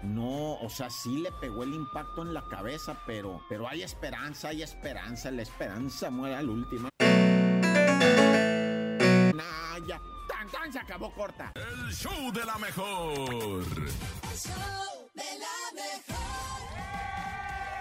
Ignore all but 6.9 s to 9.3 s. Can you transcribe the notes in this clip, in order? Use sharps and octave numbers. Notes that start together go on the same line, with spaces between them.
B2 F#3 A3
E4
D4
C#4
A2 E3 B3
A3 C#4
A3
B2 F#3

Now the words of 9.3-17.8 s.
Nah, ya. Tan, tan, se acabó corta. El show de la mejor. El show de la